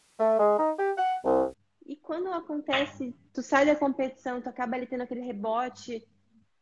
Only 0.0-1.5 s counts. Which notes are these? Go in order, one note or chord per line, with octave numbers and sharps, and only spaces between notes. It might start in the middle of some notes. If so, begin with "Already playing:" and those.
A3
G#3
D#4
G4
F#5
C2